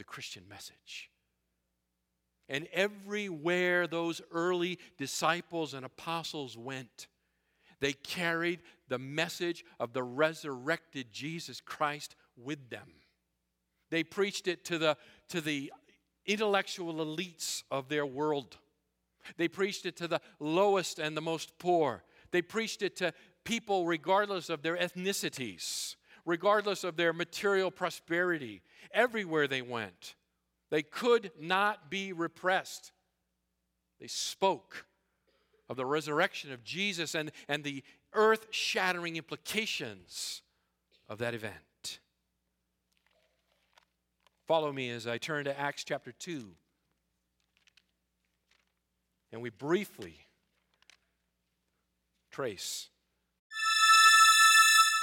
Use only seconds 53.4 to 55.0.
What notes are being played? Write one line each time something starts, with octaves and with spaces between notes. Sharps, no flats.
E6 A6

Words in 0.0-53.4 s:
the Christian message. And everywhere those early disciples and apostles went, they carried the message of the resurrected Jesus Christ with them. They preached it to the, to the intellectual elites of their world. They preached it to the lowest and the most poor. They preached it to people, regardless of their ethnicities, regardless of their material prosperity, everywhere they went. They could not be repressed. They spoke of the resurrection of Jesus and, and the earth shattering implications of that event. Follow me as I turn to Acts chapter 2. And we briefly trace